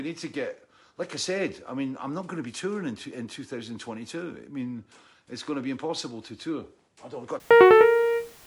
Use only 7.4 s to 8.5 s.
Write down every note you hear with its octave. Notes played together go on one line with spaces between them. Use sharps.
A#4
F#4
A4
A#4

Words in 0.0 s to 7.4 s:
need to get. Like I said, I mean, I'm not going to be touring in, in 2022. I mean, it's going to be impossible to tour. I don't. I've got